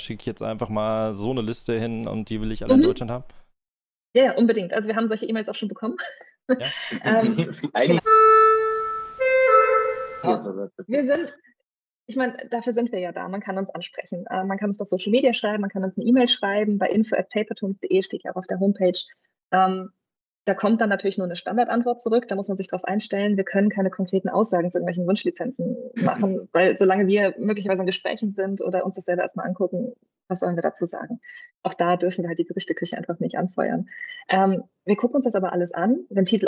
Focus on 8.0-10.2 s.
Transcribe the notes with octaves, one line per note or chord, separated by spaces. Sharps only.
A4
C5
A4
C5
A4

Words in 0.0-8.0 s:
schicke ich jetzt einfach mal so eine Liste hin und die will ich alle in Mhm. Deutschland haben? Ja, ja, unbedingt. Also wir haben solche E-Mails auch schon bekommen. Ähm, Einiges